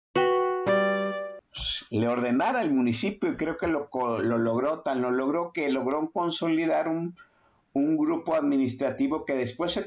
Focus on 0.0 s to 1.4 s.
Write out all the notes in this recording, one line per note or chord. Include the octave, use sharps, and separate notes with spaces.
F#4 B4 G5
G3 D5